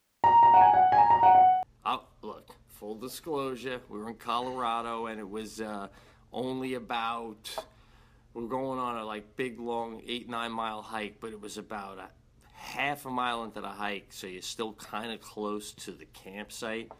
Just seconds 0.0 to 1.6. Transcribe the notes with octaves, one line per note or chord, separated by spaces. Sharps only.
A#5
A#5
F#5
G#5
F#5
G#5
A#5
A#5
F#5
F#5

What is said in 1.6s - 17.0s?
oh, look, full disclosure, we were in Colorado, and it was uh, only about. We were going on a like big, long eight nine mile hike, but it was about a half a mile into the hike, so you're still kind of close to the campsite.